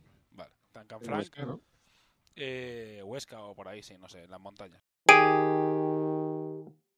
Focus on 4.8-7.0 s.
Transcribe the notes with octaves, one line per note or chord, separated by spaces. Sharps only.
D#3 G4 G#4 D7 D#7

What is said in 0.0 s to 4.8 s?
Vale, está en En Canfranc. Huesca, ¿no? Eh, Huesca o por ahí, sí, no sé, en las montañas.